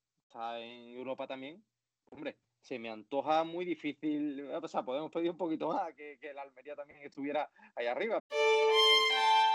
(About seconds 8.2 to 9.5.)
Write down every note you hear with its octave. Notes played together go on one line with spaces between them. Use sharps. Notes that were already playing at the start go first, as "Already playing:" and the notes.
A4 D5
C6
G5 A5